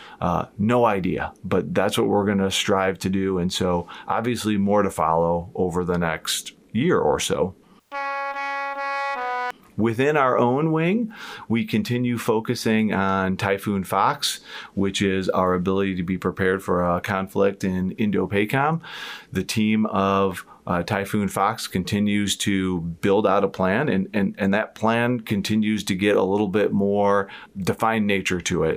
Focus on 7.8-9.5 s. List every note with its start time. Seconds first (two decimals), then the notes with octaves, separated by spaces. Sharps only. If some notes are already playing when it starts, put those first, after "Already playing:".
7.93 C#4
8.34 C#4
8.75 C#4
9.16 B3